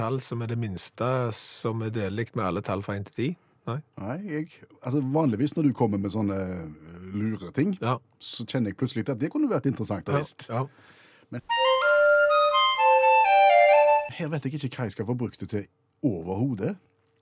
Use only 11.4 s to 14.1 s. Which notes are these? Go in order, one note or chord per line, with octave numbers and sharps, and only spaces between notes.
A#5
C5
C6
D5 F6
D#6
C6
C5 A5
A5
D5 G5
F5
G5
A5
A5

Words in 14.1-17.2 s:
her vet jeg ikke hva jeg skal få brukt det til overhodet.